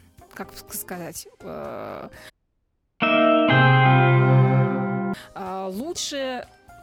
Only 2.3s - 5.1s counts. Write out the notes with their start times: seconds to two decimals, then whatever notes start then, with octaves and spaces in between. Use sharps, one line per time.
3.02 A#3 D#4 E5
3.49 C3 C4 G#4 G5
3.85 G3 F4